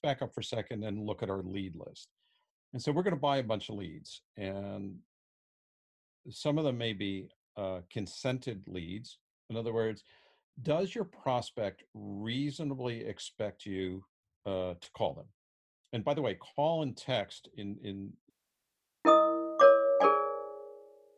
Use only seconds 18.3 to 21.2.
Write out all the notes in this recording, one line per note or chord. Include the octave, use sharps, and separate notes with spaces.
E4 A#4 D#5 D#6
A#4 C#5 D6
G#4 A#4 C5 D5 G#5